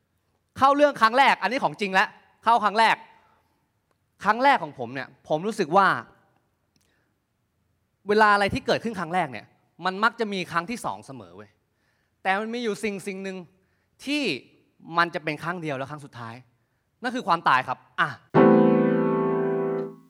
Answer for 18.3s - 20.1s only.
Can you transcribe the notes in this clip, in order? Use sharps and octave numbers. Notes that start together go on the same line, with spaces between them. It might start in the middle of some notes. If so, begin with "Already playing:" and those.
E3 G3 A3 B3 C4